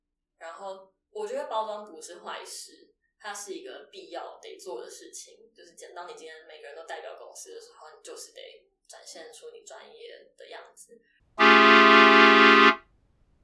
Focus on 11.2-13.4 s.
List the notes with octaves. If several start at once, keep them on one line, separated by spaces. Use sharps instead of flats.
A3 C#4 F4 G4 G#4